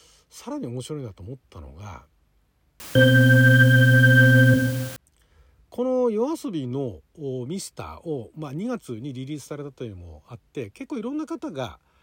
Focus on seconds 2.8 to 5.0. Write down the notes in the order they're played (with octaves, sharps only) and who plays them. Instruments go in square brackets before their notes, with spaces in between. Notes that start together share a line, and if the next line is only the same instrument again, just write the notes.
[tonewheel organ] B2 C4 G6